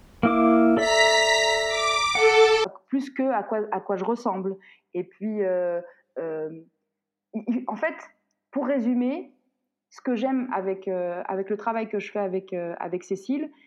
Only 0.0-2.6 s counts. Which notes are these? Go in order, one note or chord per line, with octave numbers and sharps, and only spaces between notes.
A#3 E4 D6
A4 D5 E5 A#5 B6
D6
A4 F#5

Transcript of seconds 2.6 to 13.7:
plus que à quoi, à quoi je ressemble. Et puis, en fait, pour résumer, ce que j'aime avec, euh, avec le travail que je fais avec, euh, avec Cécile,